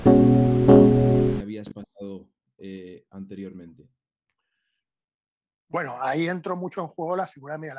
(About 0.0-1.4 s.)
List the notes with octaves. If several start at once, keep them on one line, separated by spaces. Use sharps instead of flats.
B2 G#3 C#4 F#4
B2 G#3 C#4 F#4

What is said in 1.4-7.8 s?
habías pasado eh, anteriormente? Bueno, ahí entró mucho en juego la figura de Miguel